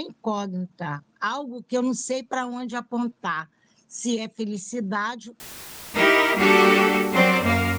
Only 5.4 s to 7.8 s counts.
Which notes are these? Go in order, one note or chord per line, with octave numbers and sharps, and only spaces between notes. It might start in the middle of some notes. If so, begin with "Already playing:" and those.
D#4 E4 G4 A#4
G3 A#3 D4 F#4 G4 A4
F#3 C4 A#4 C5 D5
F#2 A#3 A#4 F5